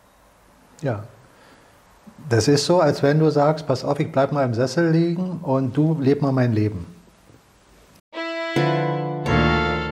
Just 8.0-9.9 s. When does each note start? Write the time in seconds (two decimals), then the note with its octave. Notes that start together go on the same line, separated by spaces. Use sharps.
8.14 E4
8.56 D3 F3 B4
9.26 D2 A#2 D#3 A4 C#5 F5